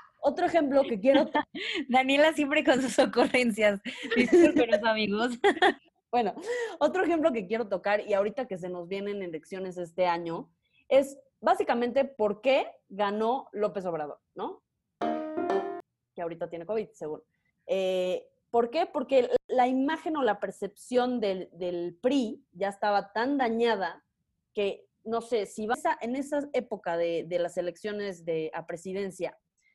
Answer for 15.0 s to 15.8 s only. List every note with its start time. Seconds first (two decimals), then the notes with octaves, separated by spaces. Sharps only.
15.01 A#3 D#4
15.37 F4
15.50 G3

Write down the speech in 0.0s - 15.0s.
otro ejemplo que quiero Daniela siempre con sus ocurrencias. Disculpen amigos. bueno, otro ejemplo que quiero tocar y ahorita que se nos vienen elecciones este año es básicamente por qué ganó López Obrador, ¿no?